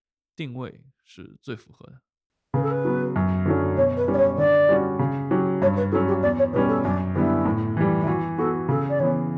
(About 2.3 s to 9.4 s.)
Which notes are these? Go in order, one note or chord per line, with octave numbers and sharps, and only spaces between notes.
C#3 B4
A4
B4
F#3 B3
F#2
D3 F#3 A3 C#4
B2 C#5
B4
G3 C#4
D5
C#5
D3 D5
G3 C#4 F#4
C#3
F#3 C#4 G4
G2 C#5
B4
F#3 C#4 A4
G4
E2 D5
C#5
B2 G3 C#4 B4
A4
F#2 D4
D3 G3 B3 E4
A2
E3 G3
E4
E3 F#4
B3 F#4 A4
C#3 A4
D5
E3 B3 C#5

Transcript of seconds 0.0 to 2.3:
定位是最符合的，